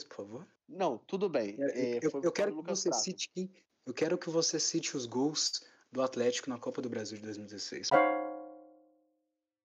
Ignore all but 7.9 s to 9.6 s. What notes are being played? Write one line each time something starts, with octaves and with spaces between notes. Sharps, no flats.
D#4 C5 C#5 F5 F#5 B5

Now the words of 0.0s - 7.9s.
por favor? Não, tudo bem. É, eu, eu quero que você cite, eu quero que você cite os gols do Atlético na Copa do Brasil de 2016.